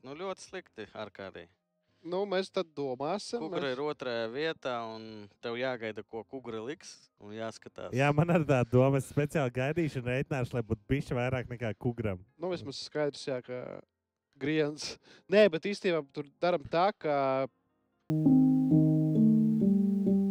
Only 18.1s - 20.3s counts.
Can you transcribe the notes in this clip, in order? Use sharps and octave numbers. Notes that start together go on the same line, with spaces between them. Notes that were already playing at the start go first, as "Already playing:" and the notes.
Already playing: D#3
C4
D#3
A3
G3
G3